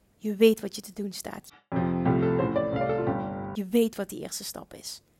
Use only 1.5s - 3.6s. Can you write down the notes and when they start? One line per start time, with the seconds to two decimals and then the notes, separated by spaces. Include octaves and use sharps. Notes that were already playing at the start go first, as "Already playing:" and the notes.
1.72 F2 C3 F3
2.05 C2 C3 F3 A3 G4
2.22 A4
2.39 A1 A2 A3 C5
2.56 D5
2.72 C2 C3 A3 F5
2.81 D5
2.89 A4
2.98 F4
3.07 G1 G2 G3 G4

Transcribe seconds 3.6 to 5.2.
Je weet wat die eerste stap is.